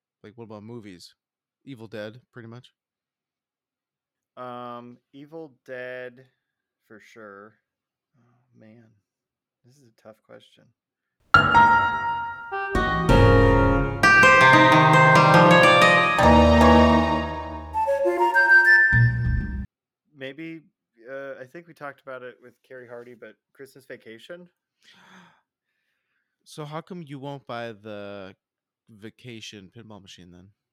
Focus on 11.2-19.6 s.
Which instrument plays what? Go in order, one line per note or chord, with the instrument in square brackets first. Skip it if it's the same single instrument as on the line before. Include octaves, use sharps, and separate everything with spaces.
[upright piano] F6
A#5
[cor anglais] G4
[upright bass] E3 [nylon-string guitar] F#4 [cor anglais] D#5
[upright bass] E1 G#2 [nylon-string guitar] C#3 F3 [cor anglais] A#4
[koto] G4
C5
C3
D#4
D#3
C5
G3
F3
C#5
D5
D#5
[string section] D#2 D#4 A#5 [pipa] E3 G3
[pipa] E3 C#5
[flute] A5
C#5
F4
A#5
G6
G6
A6
[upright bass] A#2 G3
E1 C#2
G3 C4